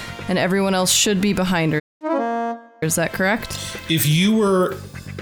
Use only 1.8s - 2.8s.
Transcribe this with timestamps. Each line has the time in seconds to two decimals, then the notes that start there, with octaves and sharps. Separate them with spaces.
2.03 D#4
2.08 E4
2.13 C#4
2.18 A#3